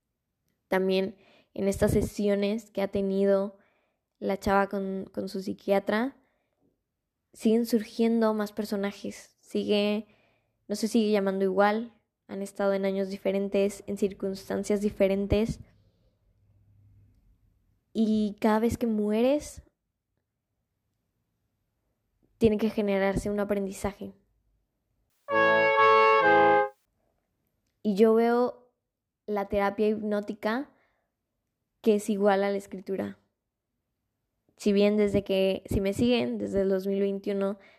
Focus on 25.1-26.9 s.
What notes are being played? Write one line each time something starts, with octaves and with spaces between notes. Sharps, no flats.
A2 E3 A4 C#5
A4 C#5
A2 E3 G#4 C5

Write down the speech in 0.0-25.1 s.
También en estas sesiones que ha tenido la chava con, con su psiquiatra, siguen surgiendo más personajes. Sigue, no se sigue llamando igual, han estado en años diferentes, en circunstancias diferentes. Y cada vez que mueres, tiene que generarse un aprendizaje.